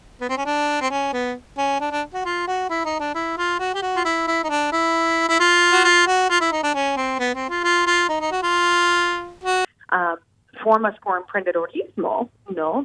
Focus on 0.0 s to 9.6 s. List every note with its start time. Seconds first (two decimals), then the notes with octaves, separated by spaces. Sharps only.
0.21 B3
0.29 C4
0.37 C#4
0.45 D4
0.81 C4
0.90 C#4
1.13 B3
1.58 C#4
1.80 D4
1.92 D4
2.14 F#4
2.25 F4
2.48 F#4
2.70 E4
2.85 D#4
3.00 D4
3.15 E4
3.38 F4
3.59 F#4
3.74 G4
3.82 F#4
3.96 F4
4.05 E4
4.27 E4
4.44 D#4
4.49 D4
4.72 E4
5.29 E4
5.40 F4
5.72 F#4
5.84 F4
6.07 F#4
6.29 F4
6.41 E4
6.52 D#4
6.63 D4
6.74 C#4
6.97 C4
7.19 B3
7.34 C4
7.49 F4
7.64 F4
7.86 F4
8.09 D#4
8.20 D#4
8.31 F#4
8.43 F4
9.44 F#4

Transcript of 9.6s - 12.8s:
um, formas por emprendedorismo, ¿no?